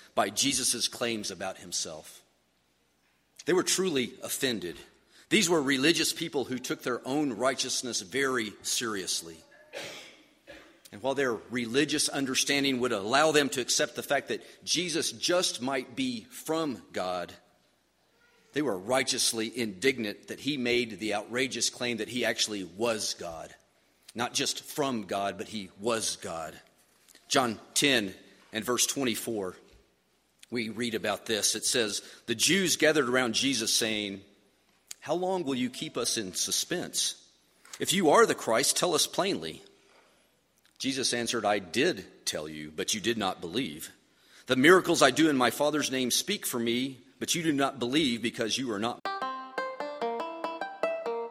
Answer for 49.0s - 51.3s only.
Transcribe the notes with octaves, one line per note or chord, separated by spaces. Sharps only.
G4
C4
C5
D4
A#3
E4
E4
G5
E5
A#3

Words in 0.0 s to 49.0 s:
by Jesus' claims about himself. They were truly offended. These were religious people who took their own righteousness very seriously. And while their religious understanding would allow them to accept the fact that Jesus just might be from God, they were righteously indignant that he made the outrageous claim that he actually was God. Not just from God, but he was God. John 10 and verse 24, we read about this. It says, The Jews gathered around Jesus, saying, How long will you keep us in suspense? If you are the Christ, tell us plainly. Jesus answered, I did tell you, but you did not believe. The miracles I do in my Father's name speak for me, but you do not believe because you are not